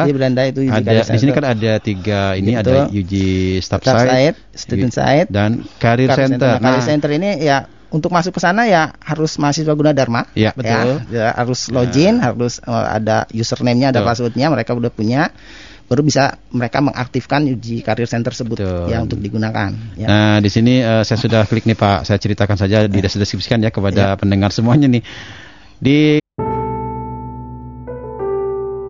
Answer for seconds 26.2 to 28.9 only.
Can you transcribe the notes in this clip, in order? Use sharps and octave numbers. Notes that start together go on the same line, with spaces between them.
C2 B2 G3 A4
B4
A4
G4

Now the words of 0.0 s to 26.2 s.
Di Belanda itu ada di sini Center. kan ada tiga ini Betul. ada UG staff, Staff site, site, student site, dan career, Career center. Nah, Career Nah, Center ini ya untuk masuk ke sana ya harus mahasiswa Gunadarma. Iya, betul. Ya, harus login, harus eh, ada username-nya, ada password-nya, mereka udah punya baru bisa mereka mengaktifkan UG Career Center tersebut Betul. ya untuk digunakan ya. Nah, di sini eh, saya sudah klik nih Pak. Saya ceritakan saja di deskripsikan ya kepada pendengar semuanya nih. Di